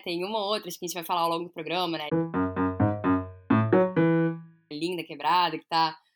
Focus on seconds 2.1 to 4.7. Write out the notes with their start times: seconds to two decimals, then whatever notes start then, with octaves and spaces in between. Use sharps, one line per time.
2.11 E3
2.34 F#2
2.56 F#2
2.80 G#2
3.04 F#2
3.50 A2
3.73 F#3
3.96 E3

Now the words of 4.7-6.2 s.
Linda, quebrada, que tá